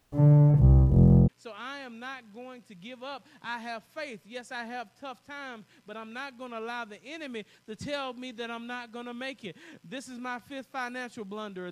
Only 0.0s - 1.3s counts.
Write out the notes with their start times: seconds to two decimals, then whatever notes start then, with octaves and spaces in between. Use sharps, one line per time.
0.14 D3
0.59 C2
0.92 F1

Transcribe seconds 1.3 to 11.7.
So I am not going to give up. I have faith. Yes, I have tough times, but I'm not going to allow the enemy to tell me that I'm not going to make it. This is my fifth financial blunder.